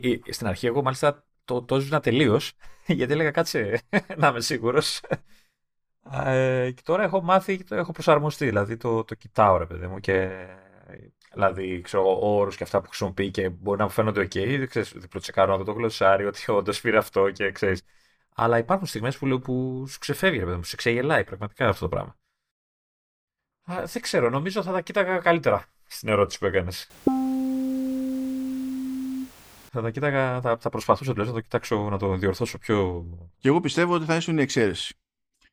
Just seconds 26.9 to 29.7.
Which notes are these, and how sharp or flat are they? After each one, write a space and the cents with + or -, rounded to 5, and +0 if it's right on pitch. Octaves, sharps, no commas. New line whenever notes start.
C4 +5